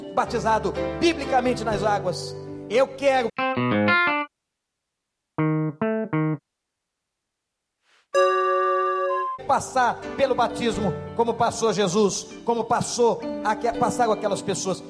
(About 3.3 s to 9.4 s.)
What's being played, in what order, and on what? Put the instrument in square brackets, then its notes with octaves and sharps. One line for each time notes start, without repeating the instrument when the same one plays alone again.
[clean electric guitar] C4
B2
G#2
F4
D4
[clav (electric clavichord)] D#3
A3
D#3
[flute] F#4 [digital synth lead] C#5 [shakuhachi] D6
[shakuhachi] C6